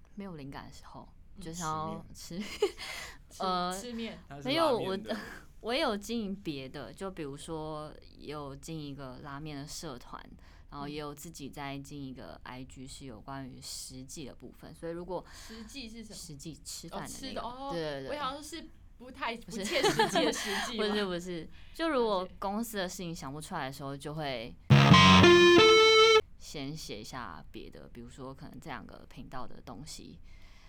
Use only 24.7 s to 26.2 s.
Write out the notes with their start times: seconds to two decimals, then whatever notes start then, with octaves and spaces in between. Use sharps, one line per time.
24.71 C#2
24.91 F#2 C6
25.24 F4
25.59 A4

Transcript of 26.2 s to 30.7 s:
先写一下别的，比如说可能这两个频道的东西。